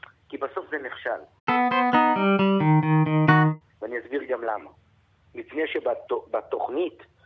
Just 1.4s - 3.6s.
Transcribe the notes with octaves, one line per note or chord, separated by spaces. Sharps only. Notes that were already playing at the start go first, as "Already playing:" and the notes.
B3 A4
B3 C5
B3 D#4
G3
G3
D#3
D#3
D#3
D#3 F#4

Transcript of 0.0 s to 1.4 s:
כי בסוף זה נכשל,